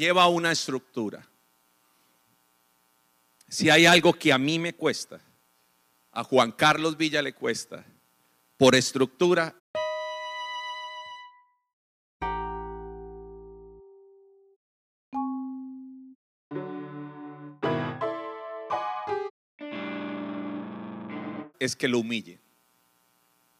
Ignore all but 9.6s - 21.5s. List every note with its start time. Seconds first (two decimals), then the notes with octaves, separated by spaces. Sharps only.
9.75 D#5 B5
12.21 A1 G4 F#5 A#5
15.13 C4 G#5 C#6
16.51 D3 F#3
17.63 G#1 B2 D#3 E4 B5 G#6
18.01 E4 A4 D5 E5 C6
18.70 D#5 F#5 G#5 B5 C6 D6
19.07 G4 G#4
19.61 D4
19.72 A2 G3
21.11 D3 D#3